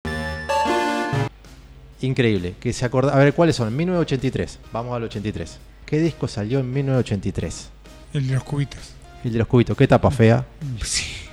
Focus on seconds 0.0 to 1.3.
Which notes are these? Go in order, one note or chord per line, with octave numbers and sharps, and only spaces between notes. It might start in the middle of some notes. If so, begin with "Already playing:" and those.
D#2 A6
C#5 D5 A5
A#3 D4 F4
A#2 C#3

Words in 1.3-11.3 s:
increíble. Que se acorda, a ver, ¿cuáles son? 1983. Vamos al 83. ¿Qué disco salió en 1983? El de los cubitos. El de los cubitos. ¿Qué tapa fea? Sí.